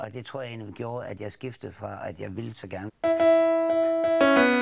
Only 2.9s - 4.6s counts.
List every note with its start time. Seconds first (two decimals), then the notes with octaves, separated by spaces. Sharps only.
3.04 E4
3.20 E4
3.70 E4
4.04 E4
4.21 C#4
4.36 B3